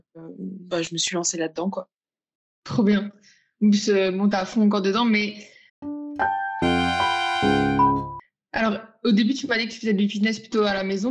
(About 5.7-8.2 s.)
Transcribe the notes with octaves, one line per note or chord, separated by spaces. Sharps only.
D4
G5 A5 G6
F2 F4 F#5 G5
B5
C#2 G#2 C#3
B5